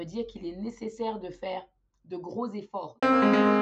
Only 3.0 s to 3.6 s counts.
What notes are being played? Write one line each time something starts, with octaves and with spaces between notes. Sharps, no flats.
C4
A#3
G#3
G#3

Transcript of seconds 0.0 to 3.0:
dire qu'il est nécessaire de faire de gros efforts,